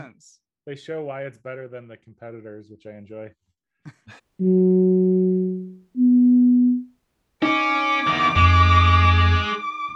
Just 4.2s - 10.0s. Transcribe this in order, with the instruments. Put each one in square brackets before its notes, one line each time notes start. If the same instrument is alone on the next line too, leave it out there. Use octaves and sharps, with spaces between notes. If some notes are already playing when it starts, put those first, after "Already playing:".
[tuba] F#3
B3
[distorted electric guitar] C#4 [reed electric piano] D#4 [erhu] D6
[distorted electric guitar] E2 D#3
[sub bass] F2 [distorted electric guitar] G#3